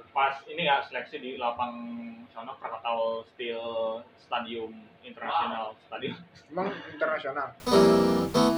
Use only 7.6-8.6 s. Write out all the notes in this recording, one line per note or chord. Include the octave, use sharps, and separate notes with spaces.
B3
F2 C3 E3 G3 A#3
E3 A3 B3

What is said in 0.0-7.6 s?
pas ini ya seleksi di lapang sana Krakatau Steel Stadium Internasional. Stadium. Emang internasional?